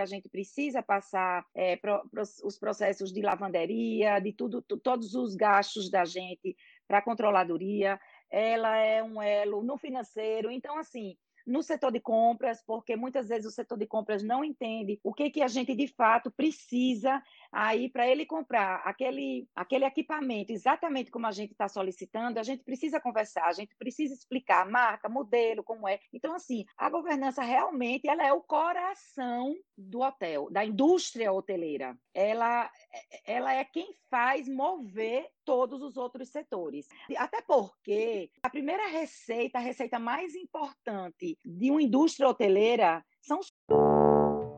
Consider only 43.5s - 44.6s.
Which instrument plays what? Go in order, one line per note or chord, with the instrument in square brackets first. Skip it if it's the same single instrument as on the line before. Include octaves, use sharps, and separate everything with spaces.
[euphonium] D2 [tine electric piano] A4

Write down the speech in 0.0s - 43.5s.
gente precisa passar é, pro, os processos de lavanderia, de tudo, todos os gastos da gente para a controladoria. Ela é um elo no financeiro. Então, assim, no setor de compras, porque muitas vezes o setor de compras não entende o que, que a gente de fato precisa Aí, para ele comprar aquele, aquele equipamento exatamente como a gente está solicitando, a gente precisa conversar, a gente precisa explicar marca, modelo, como é. Então, assim, a governança realmente ela é o coração do hotel, da indústria hoteleira. Ela, ela é quem faz mover todos os outros setores. Até porque a primeira receita, a receita mais importante de uma indústria hoteleira são os